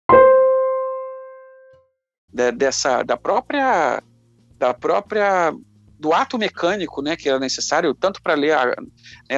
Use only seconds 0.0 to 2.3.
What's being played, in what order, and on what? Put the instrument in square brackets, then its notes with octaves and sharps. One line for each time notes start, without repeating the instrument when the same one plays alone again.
[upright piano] C5 C6